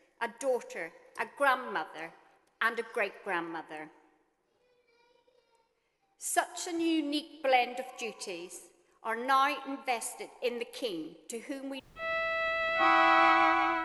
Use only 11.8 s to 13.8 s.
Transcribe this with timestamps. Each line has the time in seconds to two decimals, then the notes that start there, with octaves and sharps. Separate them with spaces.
12.00 E5
12.79 E4 F#5 G5 C#6 D#6